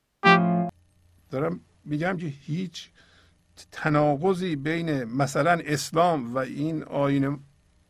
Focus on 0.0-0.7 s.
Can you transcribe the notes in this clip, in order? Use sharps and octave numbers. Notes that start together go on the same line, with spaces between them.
A2 F3 C#4 F4 G4